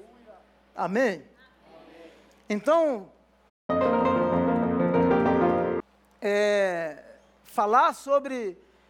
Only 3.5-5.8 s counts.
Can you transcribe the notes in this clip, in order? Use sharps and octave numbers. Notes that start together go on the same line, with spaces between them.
F2 D#5
A#3 C5
A#4
F2 C5
F3
F2
A#3
F2
F3
F2 A#4
A#3 G4
F2 G4
F3 F4